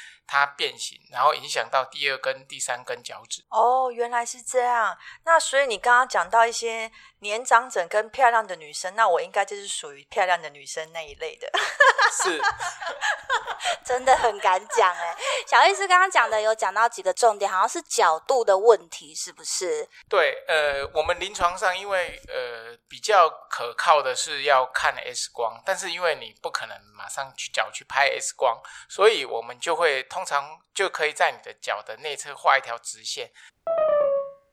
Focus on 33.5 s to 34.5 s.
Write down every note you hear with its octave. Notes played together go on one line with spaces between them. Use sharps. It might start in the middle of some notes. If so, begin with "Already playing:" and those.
E5
D#5
D5
C#5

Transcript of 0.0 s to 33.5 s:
它变形，然后影响到第二根、第三根脚趾。哦，原来是这样。那所以你刚刚讲到一些年长者跟漂亮的女生，那我应该就是属于漂亮的女生那一类的。是，真的很敢讲哎。小意思刚刚讲的有讲到几个重点，好像是角度的问题，是不是？对，呃，我们临床上因为呃比较可靠的是要看 X 光，但是因为你不可能马上去脚去拍 X 光，所以我们就会通通常就可以在你的脚的内侧画一条直线，